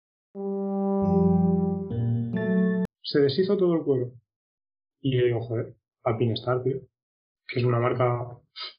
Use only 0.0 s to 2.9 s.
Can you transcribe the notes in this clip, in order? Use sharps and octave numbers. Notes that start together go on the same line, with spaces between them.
G3
F#2 F3 G4
A#2 A#3
F#3 A3 A6